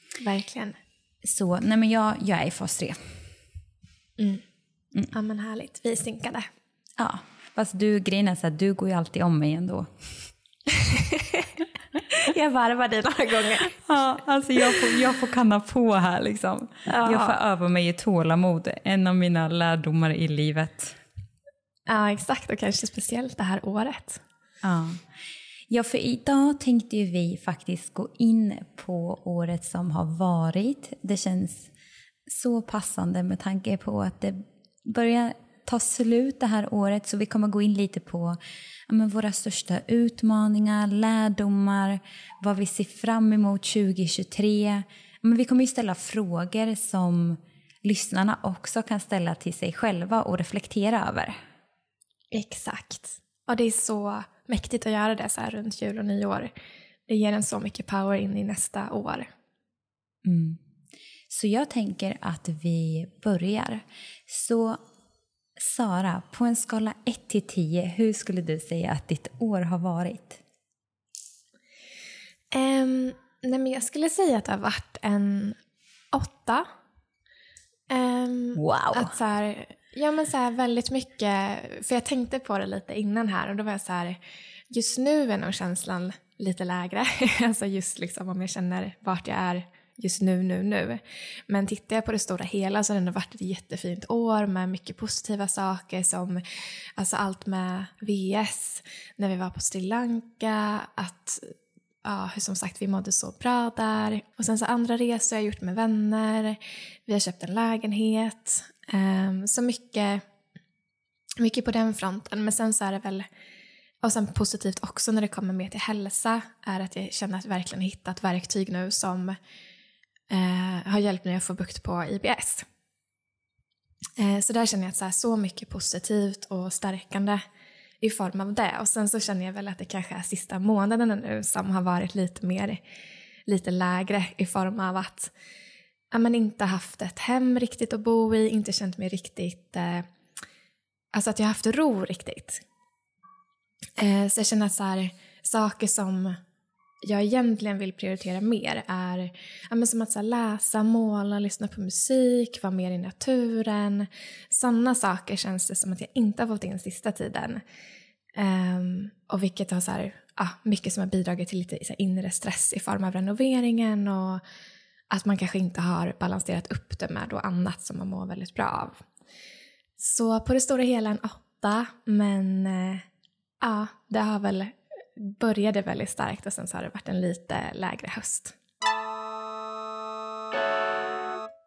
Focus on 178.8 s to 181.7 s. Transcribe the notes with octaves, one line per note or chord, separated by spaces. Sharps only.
A3 A5 B5 D#6 E6
F#4 A4 C#5 E5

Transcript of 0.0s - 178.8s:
verkligen. Så nej men jag, jag är i fas 3. Mm. Mm. Ja men härligt, vi är synkade. Ja, fast du, grejen är så att du går ju alltid om mig ändå. jag varvar dig några gånger. Ja, alltså jag får, jag får kanna på här liksom. Ja. Jag får öva mig i tålamod, en av mina lärdomar i livet. Ja, exakt. Och kanske speciellt det här året. Ja. Ja, för idag tänkte ju vi faktiskt gå in på året som har varit. Det känns så passande med tanke på att det börjar ta slut det här året. Så vi kommer gå in lite på ja, men våra största utmaningar, lärdomar, vad vi ser fram emot 2023. Men vi kommer ju ställa frågor som lyssnarna också kan ställa till sig själva och reflektera över. Exakt. Och det är så mäktigt att göra det så här runt jul och nyår. Det ger en så mycket power in i nästa år. Mm. Så jag tänker att vi börjar. Så Sara, på en skala 1 till 10, hur skulle du säga att ditt år har varit? Um, nej men jag skulle säga att det har varit en åtta. Um, wow! Att så här, ja men så här, väldigt mycket, för jag tänkte på det lite innan här och då var jag så här, just nu är nog känslan lite lägre. alltså just liksom om jag känner vart jag är just nu, nu, nu. Men tittar jag på det stora hela så har det ändå varit ett jättefint år med mycket positiva saker som alltså allt med VS, när vi var på Sri Lanka, att ja, som sagt vi mådde så bra där. Och sen så andra resor jag gjort med vänner, vi har köpt en lägenhet. Um, så mycket, mycket på den fronten. Men sen så är det väl och sen positivt också när det kommer mer till hälsa är att jag känner att jag verkligen hittat verktyg nu som eh, har hjälpt mig att få bukt på IBS. Eh, så där känner jag att så, här, så mycket positivt och stärkande i form av det. Och sen så känner jag väl att det kanske är sista månaderna nu som har varit lite mer, lite lägre i form av att ja, men inte haft ett hem riktigt att bo i, inte känt mig riktigt, eh, alltså att jag har haft ro riktigt. Eh, så jag känner att så här, saker som jag egentligen vill prioritera mer är ja, men som att så här, läsa, måla, lyssna på musik, vara mer i naturen. Sådana saker känns det som att jag inte har fått in sista tiden. Um, och vilket har så här, ja, mycket som har bidragit till lite så här, inre stress i form av renoveringen och att man kanske inte har balanserat upp det med då annat som man mår väldigt bra av. Så på det stora hela en åtta, men eh, ja, det har väl började väldigt starkt och sen så har det varit en lite lägre höst.